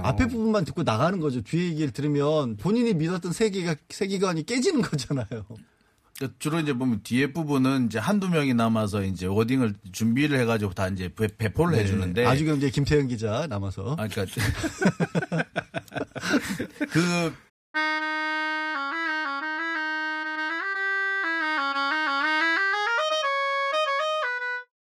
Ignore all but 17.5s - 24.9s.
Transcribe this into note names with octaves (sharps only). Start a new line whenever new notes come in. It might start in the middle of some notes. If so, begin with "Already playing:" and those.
D#4
D#4
C#4
E4
D#4
C#4
D#4
E4
D#4
D#4
D#4
E4
G4
G4
E4
D#4
C#4
C#4
D#4
C#4
D#4
E4
G4
G#4
A#4
D#5
D#5
C#5
D#5
C#5
D#5
B4
B4